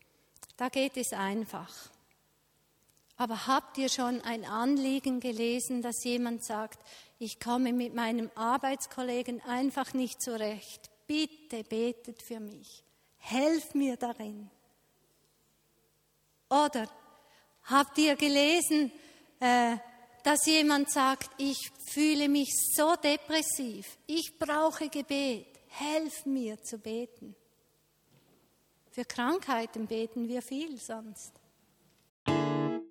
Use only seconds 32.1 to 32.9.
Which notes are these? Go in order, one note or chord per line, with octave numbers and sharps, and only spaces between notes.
D3 A#3 E4 G#4